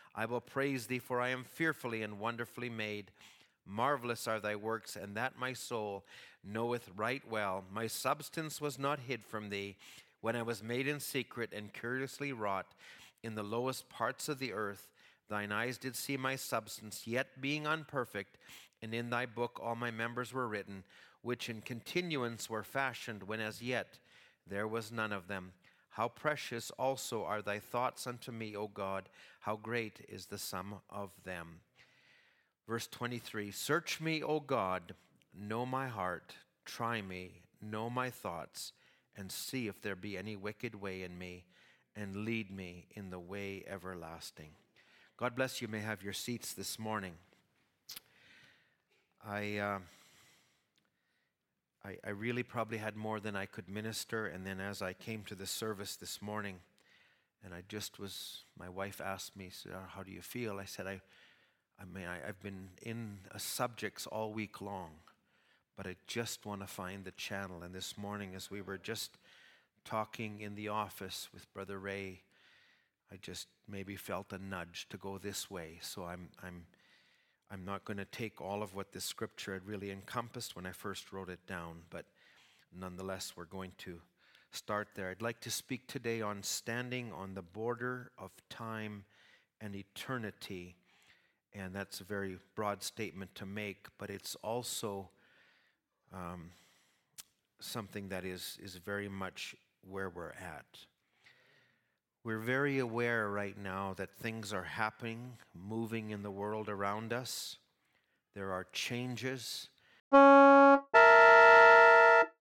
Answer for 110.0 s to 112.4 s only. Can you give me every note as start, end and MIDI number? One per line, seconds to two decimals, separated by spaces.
110.13 110.74 61
110.94 112.21 70
110.94 112.21 76
110.94 112.21 81